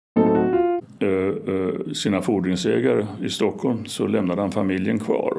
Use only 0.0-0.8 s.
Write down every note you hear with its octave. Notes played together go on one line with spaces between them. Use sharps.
A2 F#3 C4 D#4 A4
A4
F#4
F4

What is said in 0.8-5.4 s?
eh, eh, sina fordringsägare i Stockholm så lämnade han familjen kvar.